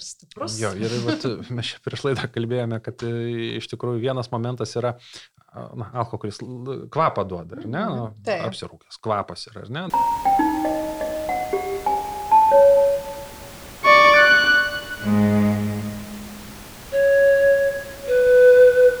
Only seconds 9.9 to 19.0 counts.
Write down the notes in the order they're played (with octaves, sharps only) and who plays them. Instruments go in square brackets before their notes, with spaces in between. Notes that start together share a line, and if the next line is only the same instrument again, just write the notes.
[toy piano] A#5
G5
D#4
D#5
D#5
F#5
G4
G#5
A5
C#5
[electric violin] D5 C#6
F#6
[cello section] G#2 G#3
[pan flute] C#5
B4